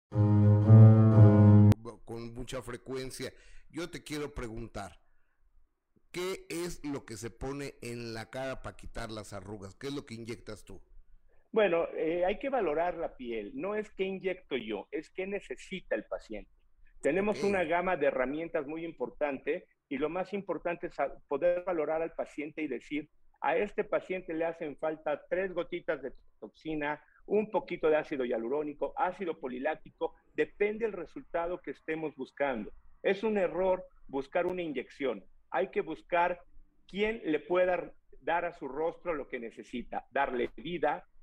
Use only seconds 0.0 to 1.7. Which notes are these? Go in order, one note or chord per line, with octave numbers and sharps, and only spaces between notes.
G#2
A2
G#2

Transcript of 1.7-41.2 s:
con mucha frecuencia. Yo te quiero preguntar, ¿qué es lo que se pone en la cara para quitar las arrugas? ¿Qué es lo que inyectas tú? Bueno, eh, hay que valorar la piel. No es que inyecto yo, es que necesita el paciente. Tenemos una gama de herramientas muy importante y lo más importante es poder valorar al paciente y decir, a este paciente le hacen falta tres gotitas de toxina, un poquito de ácido hialurónico, ácido poliláctico, depende del resultado que estemos buscando. Es un error buscar una inyección. Hay que buscar quién le pueda dar a su rostro lo que necesita, darle vida,